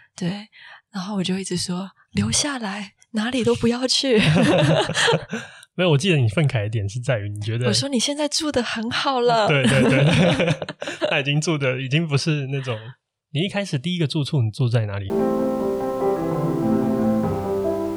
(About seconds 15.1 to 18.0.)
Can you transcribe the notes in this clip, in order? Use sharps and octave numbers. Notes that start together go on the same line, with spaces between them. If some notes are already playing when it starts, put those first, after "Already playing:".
Already playing: E3 G3 A3
C4
C4
G3
C4
G3 G4
E3
C4
D3
C3 E3
A2 C4
C3
A2 C4
C3
A2
C4
G2 G4
G3
E4